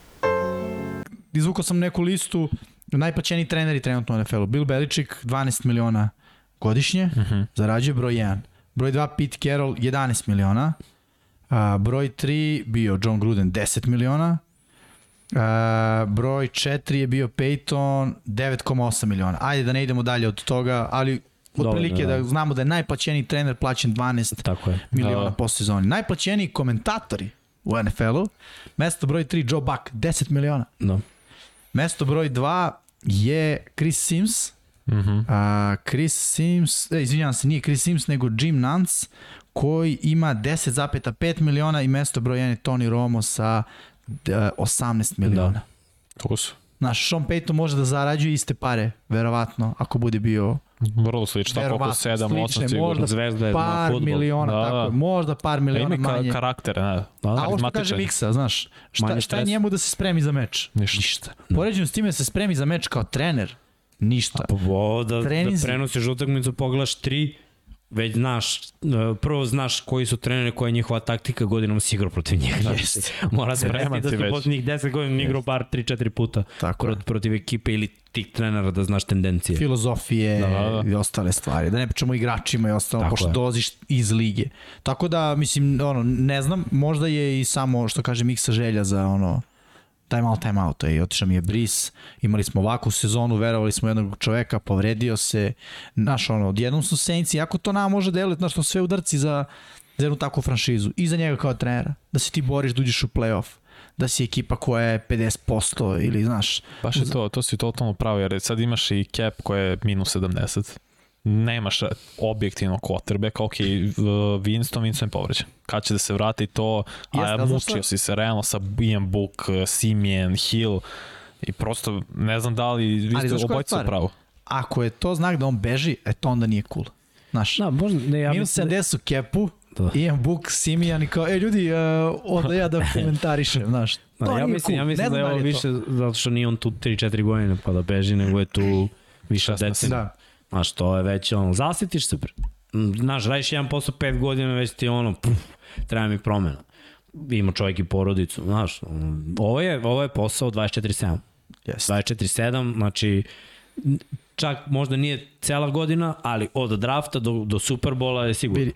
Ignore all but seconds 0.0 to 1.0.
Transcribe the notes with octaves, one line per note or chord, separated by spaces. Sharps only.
F#2 A4 C5
F#3
A3
C#3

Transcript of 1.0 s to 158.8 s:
izvukao sam neku listu najplaćeniji treneri trenutno u NFL-u. Bill Belichick 12 miliona godišnje, uh -huh. zarađuje broj 1. Broj 2 Pete Carroll 11 miliona. Uh, broj 3 bio John Gruden 10 miliona. Uh, broj 4 je bio Peyton 9,8 miliona. Ajde da ne idemo dalje od toga, ali otprilike da. da. da znamo da je najplaćeniji trener plaćen 12 Tako je. miliona Da. po sezoni. Najplaćeniji komentatori u NFL-u, mesto broj 3 Joe Buck 10 miliona. Da. Mesto broj 2 je Chris Sims. uh -huh. A, Chris Sims, e, izvinjavam se, nije Chris Sims, nego Jim Nance, koji ima 10,5 miliona i mesto broj 1 je Tony Romo sa e, 18 miliona. Da. Tu su. Znaš, Sean Payton može da zarađuje iste pare, verovatno, ako bude bio Vrlo slično, tako oko verovatno 7, 8 slične, sigurno. Zvezda je na par fudbal. miliona, Da, tako da. je, možda par Da miliona ima ka, manje. karaktere, ne. Da. A ovo što kaže Miksa, znaš, šta, Manje šta je njemu da se spremi za meč? Ništa. Ništa. Poređeno s time da se spremi za meč kao trener, ništa. Pa ovo da, da Treninzi. prenosiš utakmicu, pogledaš tri, već znaš, e, prvo znaš koji su treneri, koja je njihova taktika, godinom si igrao protiv njih. Jeste. Mora se Spreman desiti da si već. poslednjih 10 godina igrao bar 3-4 puta Tako je. prot, protiv ekipe ili tih trenera da znaš tendencije. filozofije Da, da, da. i ostale stvari. Da ne pričamo igračima i ostalo, Tako pošto je. dolaziš iz lige. Tako da, mislim, ono, ne znam, možda je i samo, što kaže Miksa želja za ono, time out, time out, i otišao mi je bris, imali smo ovakvu sezonu, verovali smo jednog čoveka, povredio se, znaš, ono, odjednom su Saints, iako to nama može deliti, znaš, to sve udarci za, za jednu takvu franšizu, i za njega kao trenera, da se ti boriš da uđeš u playoff, da si ekipa koja je 50% ili, znaš, Baš je to, to si totalno pravo, jer sad imaš i cap koja je minus 70. Nemaš objektivno quarterbacka, ok, uh, Winston, Winston je povređen. Kad će da se vrati to, Jeste, a a znaš mučio si se realno sa Ian Book, uh, Simeon, Hill, i prosto ne znam da li vi ste u pravu. ako je to znak da on beži, e to onda nije cool. Znaš, Da, možda, ne, ja minus mislim, 70 u kepu, Da. Ian Book, Simijan i kao, e ljudi, uh, onda ja da komentarišem, znaš. To da, ja nije mislim, cool. ja mislim da je ovo li više zato što nije on tu 3-4 godine pa da beži, nego je tu više 16. decenija. Da. Znaš, to je već ono, zasitiš se, znaš, radiš jedan posao 5 godina, već ti ono, puf, treba mi promena. Ima čovjek i porodicu, znaš, ovo je, ovo je posao 24-7. Jeste. 24-7, znači čak možda nije cela godina, ali od drafta do, do Superbola je sigurno.